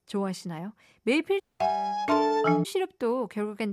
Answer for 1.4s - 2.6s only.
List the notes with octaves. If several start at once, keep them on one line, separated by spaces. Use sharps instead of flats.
G3 E5 F#5 G#5
D4 A4 A#4 E5 A5 C6
E3 F3 D4 G#5